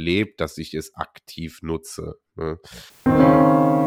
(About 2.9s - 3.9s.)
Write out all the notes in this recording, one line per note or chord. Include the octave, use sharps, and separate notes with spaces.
D#3 C4
C#3 C#4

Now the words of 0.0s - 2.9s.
lebt, dass ich es aktiv nutze. Ne?